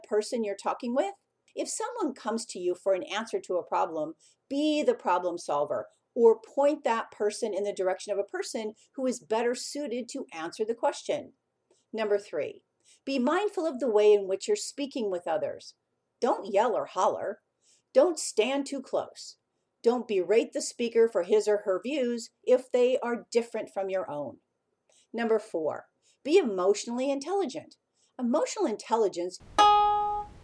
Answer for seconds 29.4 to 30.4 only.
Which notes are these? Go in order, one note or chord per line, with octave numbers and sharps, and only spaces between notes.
G#4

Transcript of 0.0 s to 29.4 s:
person you're talking with? If someone comes to you for an answer to a problem, be the problem solver or point that person in the direction of a person who is better suited to answer the question. Number three, be mindful of the way in which you're speaking with others. Don't yell or holler. Don't stand too close. Don't berate the speaker for his or her views if they are different from your own. Number four, be emotionally intelligent. Emotional intelligence